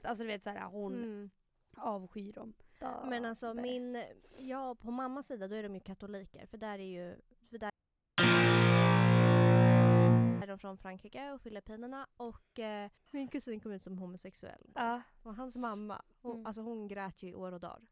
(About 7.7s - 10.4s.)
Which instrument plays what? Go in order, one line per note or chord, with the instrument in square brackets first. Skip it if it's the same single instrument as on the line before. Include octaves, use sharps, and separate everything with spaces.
[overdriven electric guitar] A#2 F3